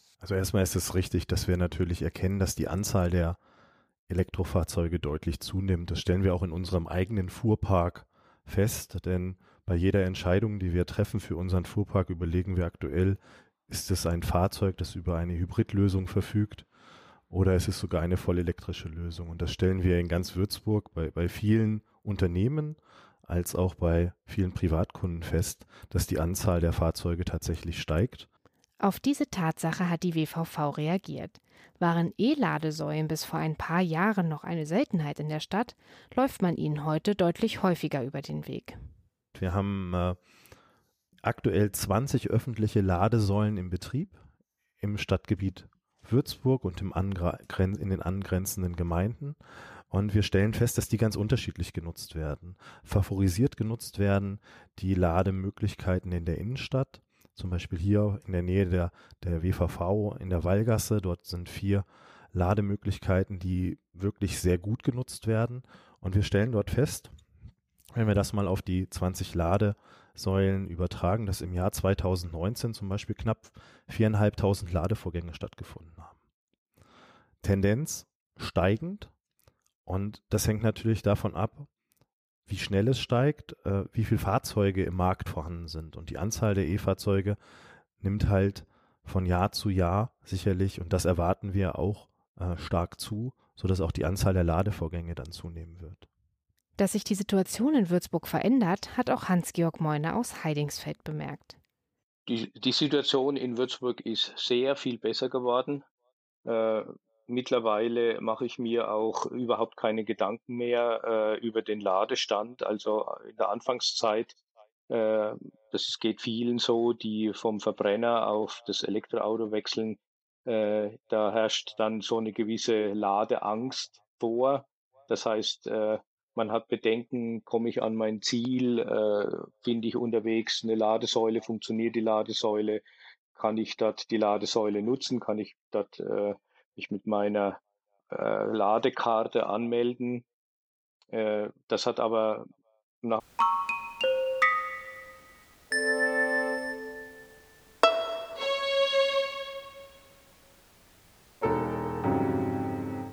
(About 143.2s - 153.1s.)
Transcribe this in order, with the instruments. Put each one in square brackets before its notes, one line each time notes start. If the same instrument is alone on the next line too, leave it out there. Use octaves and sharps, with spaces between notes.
[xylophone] A#5 C#6 E6
D#7
C5 F7
D#6 A#6 B6 C#7
[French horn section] C4 A4 D5 [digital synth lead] A6
[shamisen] E5
[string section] C#5
[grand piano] E1 D#4 A4 A#4 C#5
F2 G#2 C#3 F#3 G3